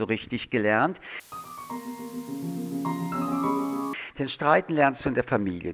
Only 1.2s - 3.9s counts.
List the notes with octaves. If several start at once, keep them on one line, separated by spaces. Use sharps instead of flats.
D#6
D6
C#6
A#3 A#5 C6
A#3
A#3
A#3
C#3
F3
A#3
C#3
F3 A#5 C6
F3
C#4 E6
D#6
C#4 D6
G#3 B5 C#6
G#3
G#3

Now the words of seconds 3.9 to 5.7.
Denn Streiten lernst du in der Familie.